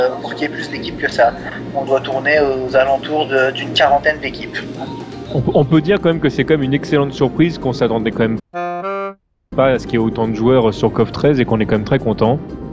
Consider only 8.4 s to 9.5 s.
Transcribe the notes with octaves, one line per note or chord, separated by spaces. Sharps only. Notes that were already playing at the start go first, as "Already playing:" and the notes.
F3
G3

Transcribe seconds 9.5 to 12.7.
pas à ce qu'il y ait autant de joueurs sur KOF 13 et qu'on est quand même très content.